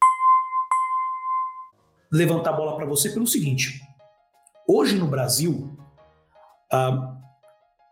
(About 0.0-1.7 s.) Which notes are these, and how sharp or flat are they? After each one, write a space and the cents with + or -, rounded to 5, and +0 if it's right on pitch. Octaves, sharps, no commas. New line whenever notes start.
C6 -15
C6 -15